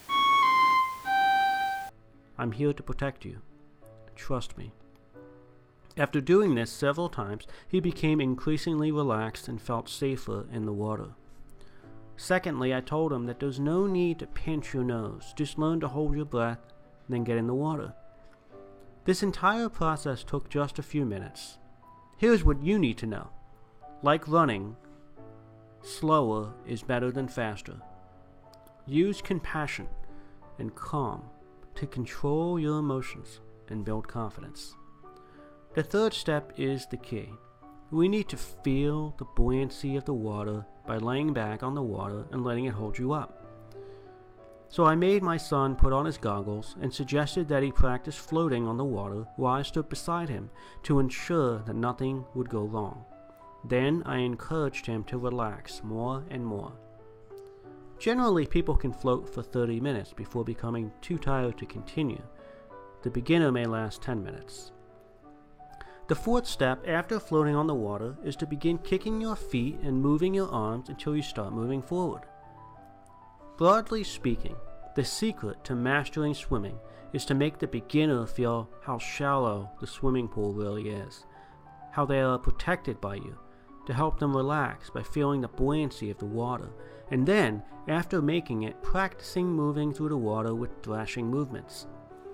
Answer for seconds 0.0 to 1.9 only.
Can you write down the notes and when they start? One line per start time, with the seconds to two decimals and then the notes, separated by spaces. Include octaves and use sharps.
0.10 C#6
0.43 C6
1.07 G5